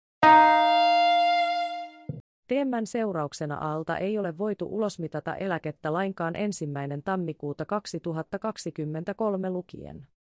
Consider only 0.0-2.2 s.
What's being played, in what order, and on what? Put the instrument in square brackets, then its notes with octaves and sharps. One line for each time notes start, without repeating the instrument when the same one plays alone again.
[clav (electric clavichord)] D#4 [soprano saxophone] F5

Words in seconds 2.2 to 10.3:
Teemän seurauksena alta ei ole voitu ulosmitata eläkettä lainkaan ensimmäinen tammikuuta 2023 lukien.